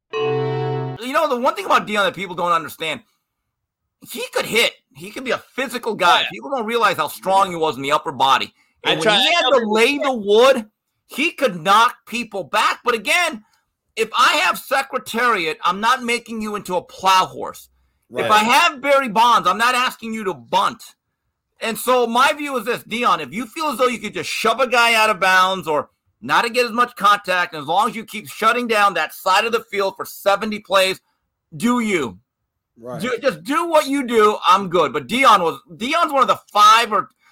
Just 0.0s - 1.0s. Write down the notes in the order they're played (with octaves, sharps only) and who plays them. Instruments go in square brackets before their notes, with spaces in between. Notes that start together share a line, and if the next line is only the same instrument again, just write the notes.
[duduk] C3 [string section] C4 E4 F#4 [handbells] A4 C6